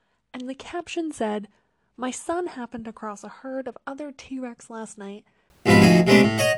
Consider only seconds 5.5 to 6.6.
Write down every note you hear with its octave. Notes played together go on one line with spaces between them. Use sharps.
C2 G#2 B2 F3 F4 B4
D2 F3 D#4 F#4 G#5
C3 G#3 A3 B3 C#4 D4
A2
C#5 D#5 F#5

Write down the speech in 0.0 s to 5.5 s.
and the caption said, My son happened across a herd of other T Rex last night,